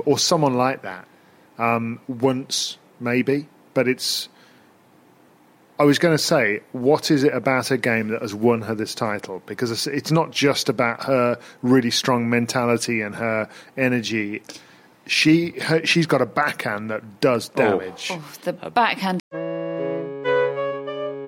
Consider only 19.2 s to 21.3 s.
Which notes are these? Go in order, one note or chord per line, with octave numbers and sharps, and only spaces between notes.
E3 C#5
C#3
C#3 B4
C#5
C#3
D5